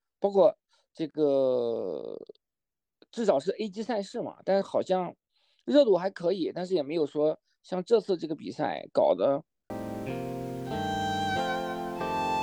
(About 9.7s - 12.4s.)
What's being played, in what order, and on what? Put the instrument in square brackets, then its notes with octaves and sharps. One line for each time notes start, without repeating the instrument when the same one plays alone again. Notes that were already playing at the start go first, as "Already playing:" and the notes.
Already playing: [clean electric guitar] A2 G3 C4 D#4 G4
C3 F3 A#3
[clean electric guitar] G2 D#3 A3 [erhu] G5
[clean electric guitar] F3 A3 C4 F4
[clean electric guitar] F2 D#3 A3 C4 G4 [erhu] A5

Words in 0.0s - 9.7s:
包括这个 至少是 A 级赛事嘛，但是好像。热度还可以，但是也没有说像这次这个比赛搞得